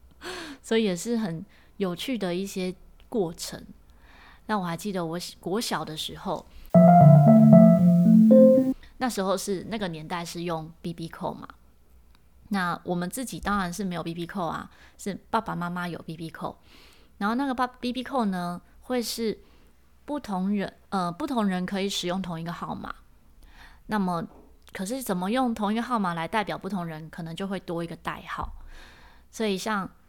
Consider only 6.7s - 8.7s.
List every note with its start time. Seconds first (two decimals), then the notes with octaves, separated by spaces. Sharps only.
6.74 F3 E5
6.88 F5
7.01 D3 E5
7.15 F5
7.26 A3 E5
7.53 F3 E5
7.79 F3
8.05 A3
8.31 C4 C5
8.57 C4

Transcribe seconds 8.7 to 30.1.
那时候是那个年代是用 BB 扣嘛，那我们自己当然是没有 BB 扣啊，是爸爸妈妈有 BB 扣 然后那个爸 BB 扣呢，会是 不同人呃不同人可以使用同一个号码，那么可是怎么用同一个号码来代表不同人，可能就会多一个代号，所以像